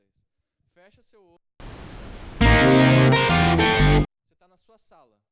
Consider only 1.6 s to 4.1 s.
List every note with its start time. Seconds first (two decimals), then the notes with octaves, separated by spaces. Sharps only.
2.41 A1 A#3 D#4
2.61 C3
3.12 A#4 C5
3.29 E2 F4 G4
3.59 A4 G5
3.79 G1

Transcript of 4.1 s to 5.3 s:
Você está na sua sala.